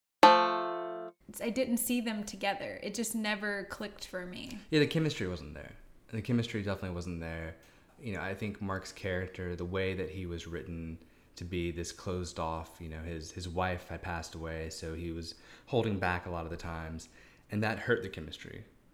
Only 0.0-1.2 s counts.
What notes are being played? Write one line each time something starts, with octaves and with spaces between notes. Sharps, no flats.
F3 A3